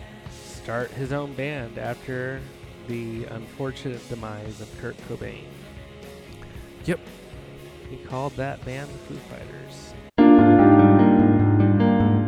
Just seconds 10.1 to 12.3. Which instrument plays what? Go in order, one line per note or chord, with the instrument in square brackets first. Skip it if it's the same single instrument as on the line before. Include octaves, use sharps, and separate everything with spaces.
[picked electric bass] A#3 [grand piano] D4 F4
[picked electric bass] G#2 [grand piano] D4 F4
[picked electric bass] G#2 [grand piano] D#4 G4
[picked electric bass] G3
A#3
G#2
G#2
G3
A#3
G#2